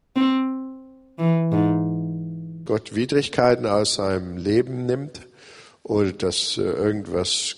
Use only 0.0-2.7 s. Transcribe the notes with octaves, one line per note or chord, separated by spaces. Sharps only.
C4
E3
G#2